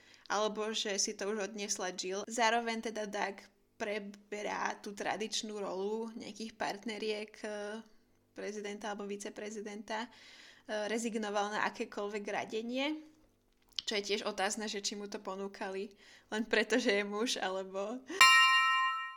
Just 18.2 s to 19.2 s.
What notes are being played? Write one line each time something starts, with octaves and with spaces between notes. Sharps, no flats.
C6 E6 A#6 D7 F7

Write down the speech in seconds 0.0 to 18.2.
alebo že si to už odniesla Jill. Zároveň teda Doug preberá tú tradičnú rolu nejakých partneriek e, prezidenta alebo viceprezidenta, e, rezignoval na akékoľvek radenie čo je tiež otázne, že či mu to ponúkali len preto, že je muž, alebo